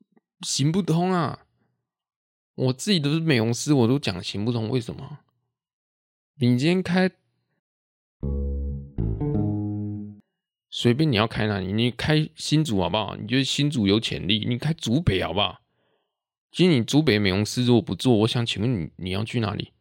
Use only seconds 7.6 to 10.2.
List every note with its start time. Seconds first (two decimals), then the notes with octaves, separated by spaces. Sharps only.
8.23 C#2
8.98 A1
9.21 D3
9.34 G#2